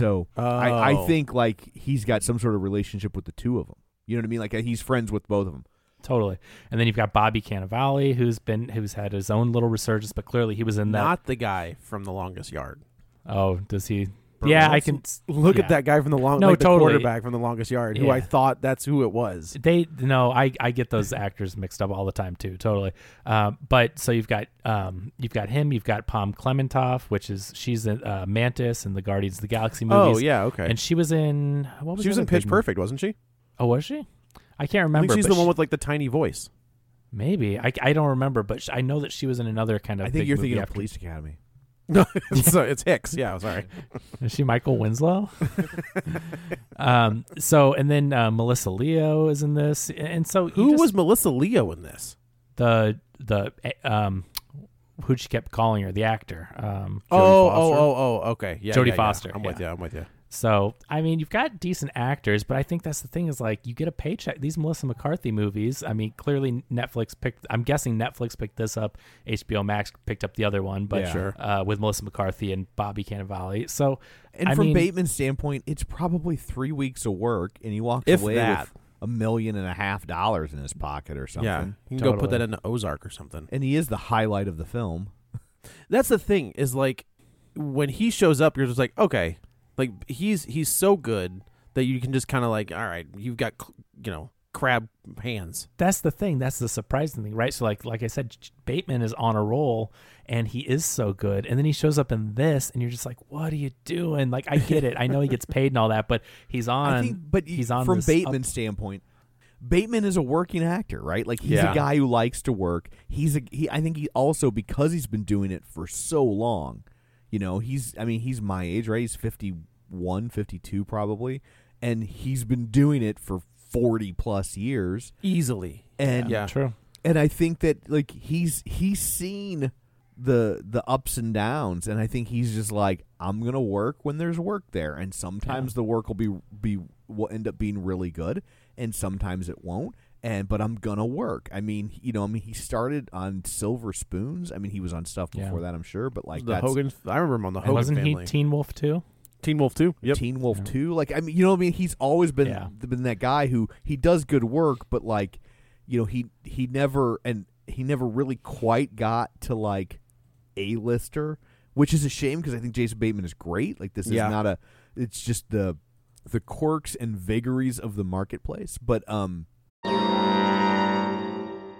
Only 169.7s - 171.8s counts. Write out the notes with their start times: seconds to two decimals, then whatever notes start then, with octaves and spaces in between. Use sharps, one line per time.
169.85 A1 G2 C3 G3 A#5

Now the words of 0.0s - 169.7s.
so I, I Oh. think like he's got some sort of relationship with the two of them. You know what I mean? Like uh, he's friends with both of them. Totally. And then you've got Bobby Cannavale, who's been who's had his own little resurgence, but clearly he was in that. Not the guy from the longest yard. oh, does he? yeah, I can Look yeah. at that guy from the long. No, like the totally. quarterback from the longest yard, who Yeah. I thought that's who it was. They no, I I get those actors mixed up all the time too. Totally. Um, but so you've got um you've got him, you've got Pom Klementieff, which is she's in uh, Mantis in the Guardians of the Galaxy movies. Oh yeah, okay. And she was in what was she was the in Pitch big movie? Perfect, wasn't she? Oh, was she? I can't I remember. think she's the one with like the tiny voice. maybe I, I don't remember, but I know that she was in another kind of. I think you're thinking of after- Police Academy. No, it's, uh, it's Hicks. Yeah, sorry. Is she Michael Winslow? um. So and then uh, Melissa Leo is in this, and so Who just- was Melissa Leo in this? the the eh, um who she kept calling her the actor um. Oh, oh, Foster. oh, oh, okay. Yeah, Jodie yeah, yeah. Foster, I'm with you. I'm with you. So I mean, you've got decent actors, but I think that's the thing is like you get a paycheck. These Melissa McCarthy movies. I mean, clearly Netflix picked. I'm guessing Netflix picked this up. HBO Max picked up the other one, but Yeah. Sure. uh, with Melissa McCarthy and Bobby Cannavale. So And I from mean, Bateman's standpoint, it's probably three weeks of work, and he walks If away that. with a million and a half dollars in his pocket or something. Yeah, you can go put Totally. that in the Ozark or something. And he is the highlight of the film. That's the thing is like when he shows up, you're just like, okay, like he's he's so good that you can just kind of like, all right, you've got you know crab hands. that's the thing. That's the surprising thing, right? So like like I said, Bateman is on a roll and he is so good. And then he shows up in this and you're just like, what are you doing? Like I get it. I know he gets paid and all that, but he's on I think, but he's on from Bateman's up- standpoint, Bateman is a working actor, right? Like he's Yeah. a guy who likes to work. He's a he. I think he also because he's been doing it for so long. You know, he's. I mean, he's my age, right? He's 51, 52 probably, and he's been doing it for forty plus years. Easily. And Yeah. True. and I think that like he's he's seen the the ups and downs, and I think he's just like I'm gonna work when there's work there, and sometimes the work will be be will end up being really good, and sometimes it won't. And but I'm gonna work. I mean, you know, I mean, he started on Silver Spoons. I mean, he was on stuff Yeah. before that, I'm sure, but like the that's Hogan. I remember him on the And Hogan wasn't family. he Teen Wolf too? Teen Wolf too. Yep. Teen Wolf too. Like I mean, you know what I mean? He's always been Yeah. been that guy who he does good work, but like, you know, he he never and he never really quite got to like a lister, which is a shame because I think Jason Bateman is great. Like this Yeah. is not a. It's just the the quirks and vagaries of the marketplace, but um,